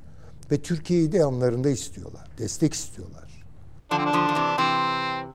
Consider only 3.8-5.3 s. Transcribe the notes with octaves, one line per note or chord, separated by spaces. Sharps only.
D3 F3 D4
C4
D4
D3 F3
F3
C3 E3
C3 E3 C4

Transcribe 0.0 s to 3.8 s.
Ve Türkiye'yi de yanlarında istiyorlar. Destek istiyorlar.